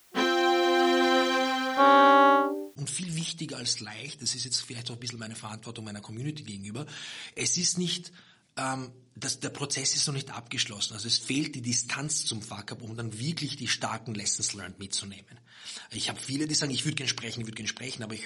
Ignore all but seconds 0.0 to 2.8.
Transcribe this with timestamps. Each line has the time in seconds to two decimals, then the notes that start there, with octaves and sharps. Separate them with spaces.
0.15 C4 F4 G5
1.78 C#4 D4 G4